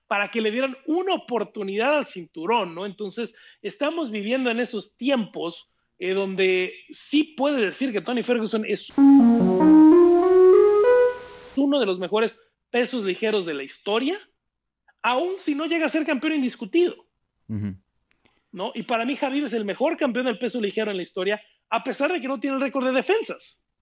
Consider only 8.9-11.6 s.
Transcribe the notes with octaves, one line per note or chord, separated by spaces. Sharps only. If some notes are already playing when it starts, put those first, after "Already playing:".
C#4
A#3
F#3
D#4
F4
F#4
G#4
B4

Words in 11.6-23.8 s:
uno de los mejores pesos ligeros de la historia, aun si no llega a ser campeón indiscutido. ¿No? Y para mí, Javier es el mejor campeón del peso ligero en la historia, a pesar de que no tiene el récord de defensas.